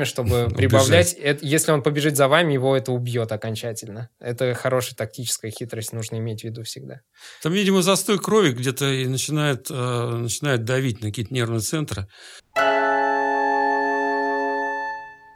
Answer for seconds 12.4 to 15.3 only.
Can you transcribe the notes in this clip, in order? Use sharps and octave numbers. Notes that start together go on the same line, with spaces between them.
C#3 E5 G#5 A5 F#6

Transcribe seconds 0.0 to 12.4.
чтобы прибавлять. Это- Если он побежит за вами, его это убьет окончательно. Это хорошая тактическая хитрость, нужно иметь в виду всегда. Там, видимо, застой крови где-то и начинает, э, начинает давить на какие-то нервные центры.